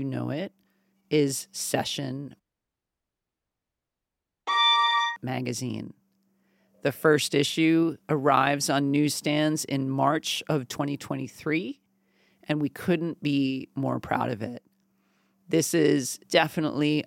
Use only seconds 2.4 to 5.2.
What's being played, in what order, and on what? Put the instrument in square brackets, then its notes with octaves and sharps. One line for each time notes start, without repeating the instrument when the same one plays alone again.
[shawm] A#5 [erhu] D6